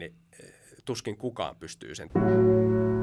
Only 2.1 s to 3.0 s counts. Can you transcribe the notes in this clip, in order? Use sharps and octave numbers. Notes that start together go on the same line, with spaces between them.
A2 F#3 F#4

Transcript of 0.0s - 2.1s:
niin tuskin kukaan pystyy sen